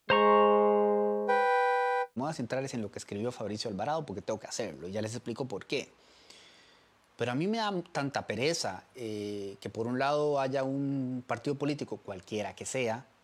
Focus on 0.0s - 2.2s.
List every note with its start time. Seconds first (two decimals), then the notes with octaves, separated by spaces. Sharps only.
0.10 G#3 C5 A#5 C#6
1.28 B4 G5